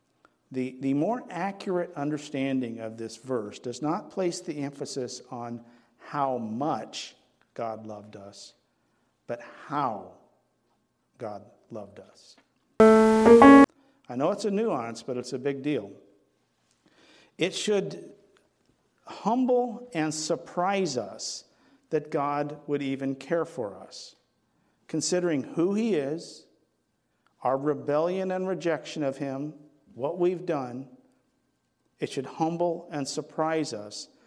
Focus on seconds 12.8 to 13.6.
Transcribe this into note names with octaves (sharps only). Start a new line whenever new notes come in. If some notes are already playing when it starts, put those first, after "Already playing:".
Already playing: A3
A#3
C#4